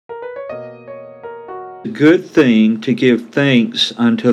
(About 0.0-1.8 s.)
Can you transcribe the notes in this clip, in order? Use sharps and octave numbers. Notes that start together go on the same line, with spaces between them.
A#4
B4
C#5
B2 A#3 D#5
C#5
A#4
F#4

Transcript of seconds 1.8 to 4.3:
good thing to give thanks unto